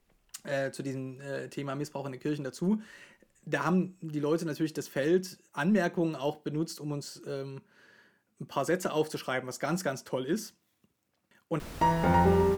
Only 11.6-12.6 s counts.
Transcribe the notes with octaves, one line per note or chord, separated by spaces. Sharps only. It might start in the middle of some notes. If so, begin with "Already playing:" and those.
E3 A#5
F2
A#5
G3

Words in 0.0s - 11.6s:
äh, zu diesem äh, Thema Missbrauch in den Kirchen dazu. Da haben die Leute natürlich das Feld Anmerkungen auch benutzt, um uns ähm, ein paar Sätze aufzuschreiben, was ganz, ganz toll ist. Und